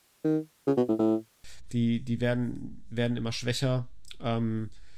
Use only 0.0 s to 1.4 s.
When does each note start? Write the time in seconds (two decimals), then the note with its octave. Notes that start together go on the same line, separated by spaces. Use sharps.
0.25 D#3
0.67 C#3
0.77 B2
0.89 A2
0.99 A2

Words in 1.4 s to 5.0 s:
die, die werden, werden immer schwächer. Ähm,